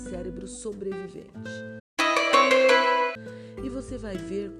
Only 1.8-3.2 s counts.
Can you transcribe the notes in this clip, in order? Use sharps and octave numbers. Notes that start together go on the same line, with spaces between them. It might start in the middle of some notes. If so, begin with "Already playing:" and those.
E4 D#5
D5
C4 C#5
C5
E4 B4